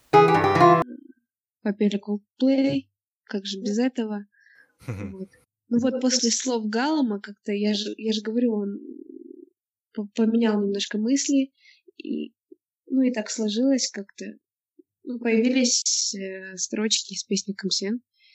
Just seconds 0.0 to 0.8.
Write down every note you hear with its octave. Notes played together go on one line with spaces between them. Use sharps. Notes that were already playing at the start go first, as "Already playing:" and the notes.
E3 G#4
G4
G2
G4
E3
F4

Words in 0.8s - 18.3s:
попели Coldplay, как же без этого. Вот. Ну вот после слов Галама как-то, я же, я же говорю, он поменял немножко мысли, и, ну и так сложилось как-то. Ну, появились э, строчки из песни Камсен,